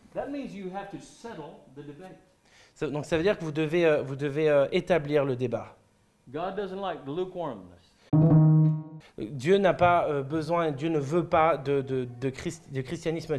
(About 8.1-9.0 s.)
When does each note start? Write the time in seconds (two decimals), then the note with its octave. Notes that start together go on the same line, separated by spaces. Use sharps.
8.13 D#3
8.21 E3
8.30 D#3